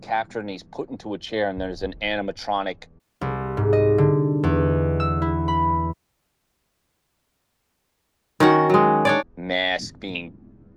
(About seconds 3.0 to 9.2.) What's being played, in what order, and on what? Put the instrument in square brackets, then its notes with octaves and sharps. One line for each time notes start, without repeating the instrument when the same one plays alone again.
[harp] C2
G#2
D#5
D3
E2
E6
E4
B5
[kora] D#3 C#4 F#4 F#5
F#3 G#3
D4 C#5 D5